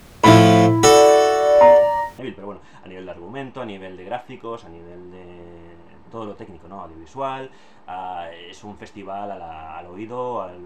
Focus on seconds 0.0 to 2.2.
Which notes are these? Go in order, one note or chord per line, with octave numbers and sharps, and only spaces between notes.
A2 F3 E4 B5
F#4 A4 D5
A#5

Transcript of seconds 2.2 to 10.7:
Evil, pero bueno, a nivel de argumento, a nivel de gráficos, a nivel de todo lo técnico, ¿no? Audiovisual, es un festival al oído,